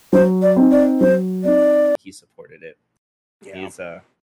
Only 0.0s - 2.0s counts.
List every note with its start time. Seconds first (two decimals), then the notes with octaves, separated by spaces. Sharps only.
0.13 F#3 C5
0.42 D5
0.56 C4 D#4
0.72 D5
1.00 F#3 C5
1.44 C4 D#4 D5